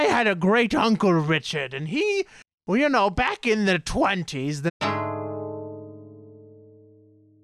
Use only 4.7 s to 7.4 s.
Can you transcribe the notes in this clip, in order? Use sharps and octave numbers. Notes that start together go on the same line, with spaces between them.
G#2 D3 G#3 A3 G#4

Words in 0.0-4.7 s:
had a great uncle Richard, and he, well, you know, back in the 20s, the